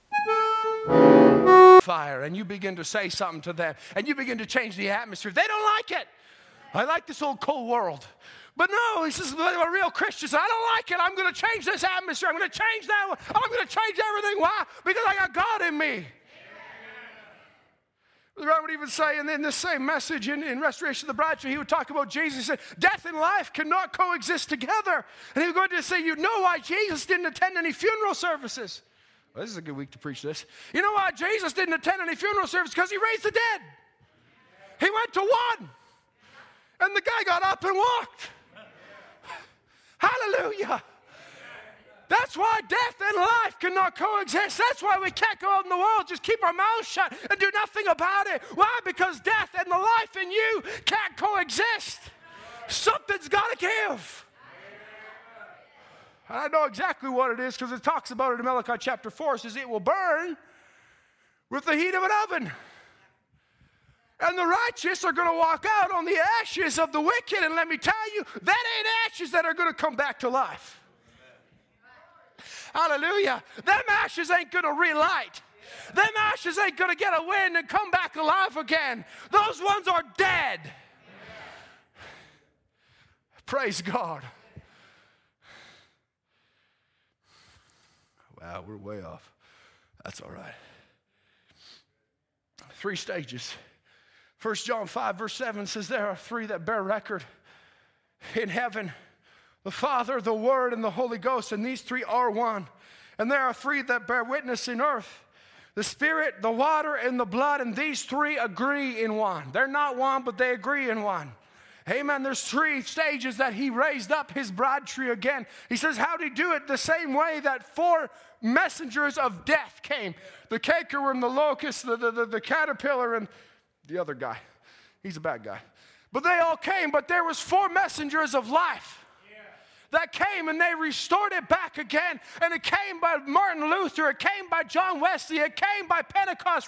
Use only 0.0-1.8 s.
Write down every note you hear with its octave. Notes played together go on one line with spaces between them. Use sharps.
G#5
A4
D#2 C#3 E3
F#4